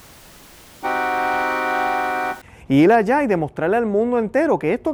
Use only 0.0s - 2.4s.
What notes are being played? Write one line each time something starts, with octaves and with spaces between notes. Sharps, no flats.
C4 D#4 F#4 G4 F#5 G5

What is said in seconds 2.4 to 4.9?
Y ir allá y demostrarle al mundo entero que esto